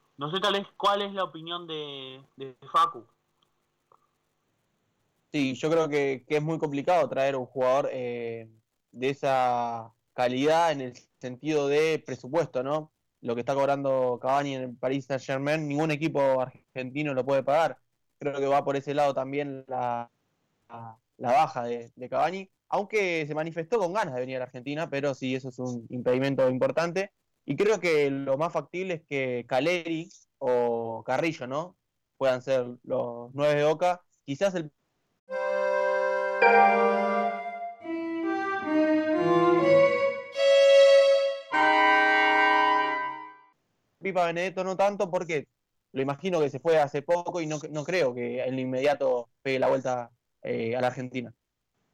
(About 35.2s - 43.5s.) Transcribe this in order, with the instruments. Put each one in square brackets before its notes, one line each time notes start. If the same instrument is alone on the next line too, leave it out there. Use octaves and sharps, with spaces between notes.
[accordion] G3 C5
[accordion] G3 G#3 G4 [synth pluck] A#4 G5 D7 [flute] F5
[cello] E4
G4
D#4
E3 F4
B4 C#5
[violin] C#5 E5
[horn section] C#3 D#4 G4 A#4 B5